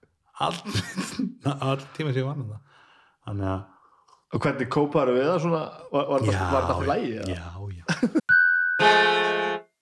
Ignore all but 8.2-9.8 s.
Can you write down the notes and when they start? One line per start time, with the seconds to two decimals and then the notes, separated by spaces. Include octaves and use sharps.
8.29 F#6 G6
8.79 F3 G#3 A3